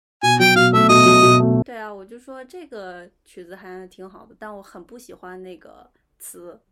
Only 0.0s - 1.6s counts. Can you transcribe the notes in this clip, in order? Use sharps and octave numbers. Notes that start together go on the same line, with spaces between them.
B2 G#5
F#3 G5
B2 F5
A3 E5
B2 D#5
F#3
B2
A3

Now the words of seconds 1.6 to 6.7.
对啊，我就说这个曲子还挺好的，但我很不喜欢那个词。